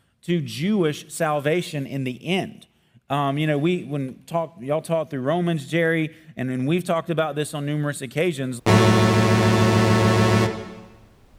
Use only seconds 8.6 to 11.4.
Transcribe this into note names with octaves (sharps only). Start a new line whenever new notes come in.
A2 F#3 A3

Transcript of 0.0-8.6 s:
to Jewish salvation in the end. Um, you know, we when talk y'all talk through Romans, Jerry, and we've talked about this on numerous occasions.